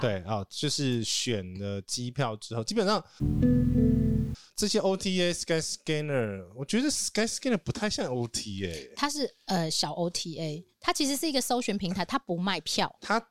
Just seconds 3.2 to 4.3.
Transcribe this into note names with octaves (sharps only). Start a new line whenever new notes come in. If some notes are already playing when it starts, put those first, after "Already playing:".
Already playing: E1 D2 D3
B3
A3